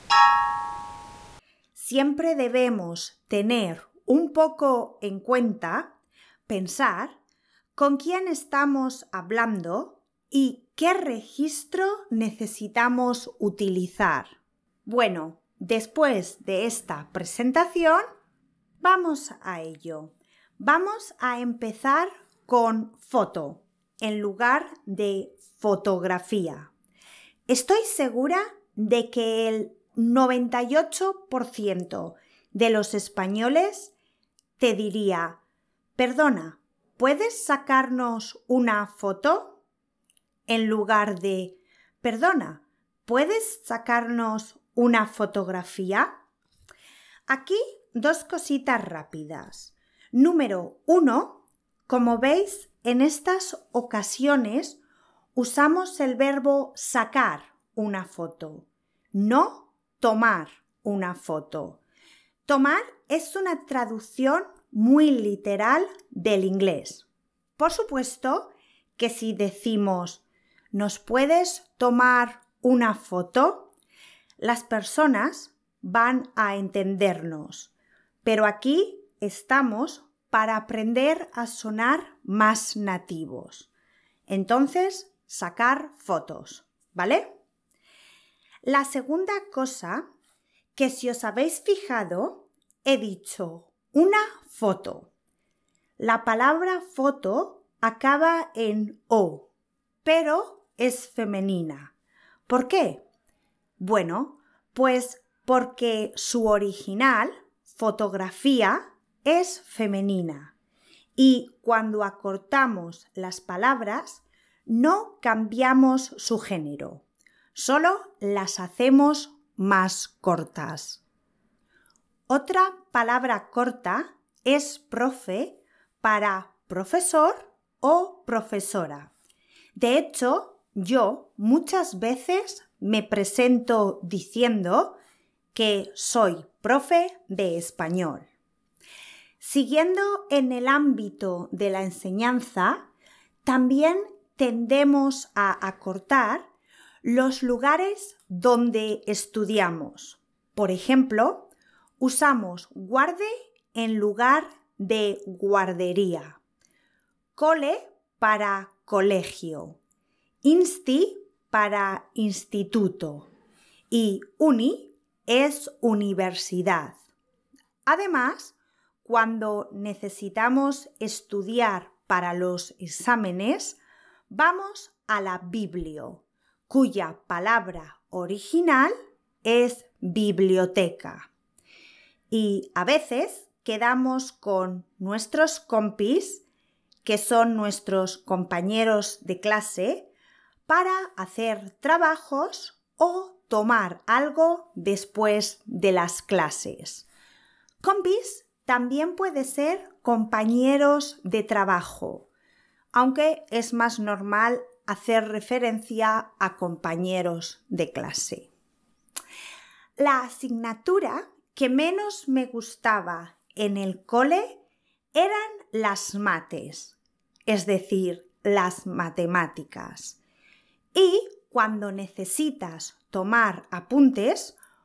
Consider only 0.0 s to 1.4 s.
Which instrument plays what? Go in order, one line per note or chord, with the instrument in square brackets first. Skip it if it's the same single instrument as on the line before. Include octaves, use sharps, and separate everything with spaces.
[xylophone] G#5 A#5 C#6 E6 G#6 A#6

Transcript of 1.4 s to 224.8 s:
Siempre debemos tener un poco en cuenta, pensar con quién estamos hablando y qué registro necesitamos utilizar. Bueno, después de esta presentación, Vamos a ello. Vamos a empezar con foto en lugar de fotografía. Estoy segura de que el 98% de los españoles te diría, perdona, ¿puedes sacarnos una foto? En lugar de, perdona, ¿puedes sacarnos una fotografía? Aquí dos cositas rápidas. Número uno, como veis, en estas ocasiones usamos el verbo sacar una foto, no tomar una foto. Tomar es una traducción muy literal del inglés. Por supuesto que si decimos ¿nos puedes tomar una foto? Las personas van a entendernos. Pero aquí estamos para aprender a sonar más nativos. Entonces, sacar fotos, ¿vale? La segunda cosa que si os habéis fijado, he dicho una foto. La palabra foto acaba en O, pero es femenina. ¿Por qué? Bueno, pues porque su original, fotografía, es femenina. Y cuando acortamos las palabras, no cambiamos su género, solo las hacemos más cortas. Otra palabra corta es profe para profesor o profesora. De hecho, yo muchas veces me presento diciendo que soy profe de español. Siguiendo en el ámbito de la enseñanza, también tendemos a acortar los lugares donde estudiamos. Por ejemplo, usamos guarde en lugar de guardería. Cole para colegio. Insti para instituto. Y uni es universidad. Además, cuando necesitamos estudiar para los exámenes, vamos a la Biblia, cuya palabra original es biblioteca. Y a veces quedamos con nuestros compis, que son nuestros compañeros de clase, para hacer trabajos o tomar algo después de las clases. Compis también puede ser compañeros de trabajo, aunque es más normal hacer referencia a compañeros de clase. La asignatura que menos me gustaba en el cole eran las mates, es decir, las matemáticas. Y cuando necesitas tomar apuntes